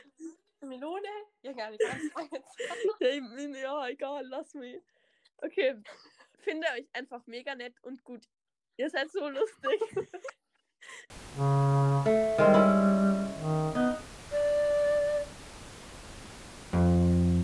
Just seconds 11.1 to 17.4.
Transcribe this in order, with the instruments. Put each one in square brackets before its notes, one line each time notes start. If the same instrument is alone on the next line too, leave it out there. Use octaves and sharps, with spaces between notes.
[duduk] C#3
[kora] A3
[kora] D#3 G#3 C4 [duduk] G3
[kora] C#4 E4
[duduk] D#3
[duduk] B3 [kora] D#4
[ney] D5
[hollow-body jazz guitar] F2